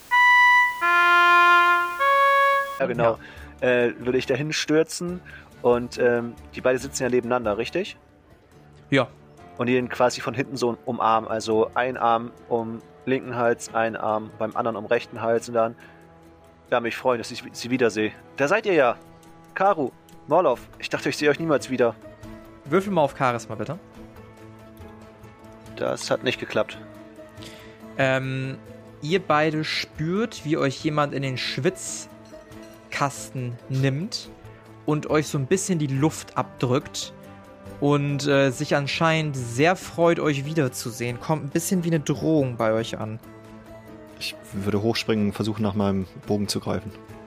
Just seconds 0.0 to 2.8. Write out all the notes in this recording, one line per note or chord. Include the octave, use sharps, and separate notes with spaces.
B5
F4
C#5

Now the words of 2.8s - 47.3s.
ja, genau. Äh, würde ich dahin stürzen und ähm, die beiden sitzen ja nebeneinander, richtig? Ja. Und ihn quasi von hinten so umarmen. Also ein Arm um linken Hals, ein Arm beim anderen um rechten Hals und dann, ja, mich freuen, dass ich sie wiedersehe. Da seid ihr ja. Karu, Morlov, ich dachte, ich sehe euch niemals wieder. Würfel mal auf Charisma, bitte. Das hat nicht geklappt. Ähm, ihr beide spürt, wie euch jemand in den Schwitzkasten nimmt und euch so ein bisschen die Luft abdrückt und äh, sich anscheinend sehr freut, euch wiederzusehen. Kommt ein bisschen wie eine Drohung bei euch an. Ich würde hochspringen und versuchen, nach meinem Bogen zu greifen.